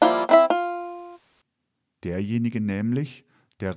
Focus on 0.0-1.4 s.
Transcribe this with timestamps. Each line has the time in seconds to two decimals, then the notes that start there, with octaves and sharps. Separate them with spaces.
0.02 F3 G3 A#3 E4 F4
0.29 C4 E4 E5
0.50 F4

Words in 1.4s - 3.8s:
Derjenige nämlich, der